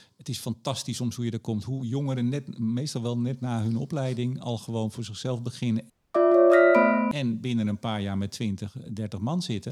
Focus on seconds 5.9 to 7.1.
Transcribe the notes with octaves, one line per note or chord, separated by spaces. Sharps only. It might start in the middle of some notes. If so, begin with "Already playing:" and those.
F4 D5 E5 D6
F4 C#5
D5 E5 D#6 F6 A#6 B6
A3 B3 C5 B5 D7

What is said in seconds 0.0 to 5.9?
Het is fantastisch soms hoe je er komt. Hoe jongeren net, meestal wel net na hun opleiding al gewoon voor zichzelf beginnen.